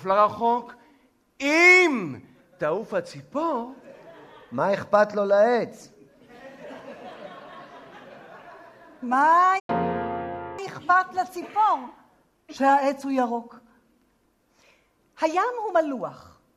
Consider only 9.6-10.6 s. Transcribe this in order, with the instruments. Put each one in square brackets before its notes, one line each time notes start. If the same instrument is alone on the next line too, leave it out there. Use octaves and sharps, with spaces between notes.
[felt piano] F2 C#3 F3 A#3 F4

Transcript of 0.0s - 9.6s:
לרחוק. אם תעוף הציפור, מה אכפת לו לעץ? מה